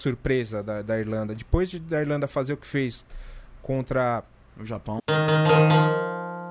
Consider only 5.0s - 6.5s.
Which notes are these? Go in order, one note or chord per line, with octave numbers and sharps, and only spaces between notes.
D#3
D#3
D#3 F3
F3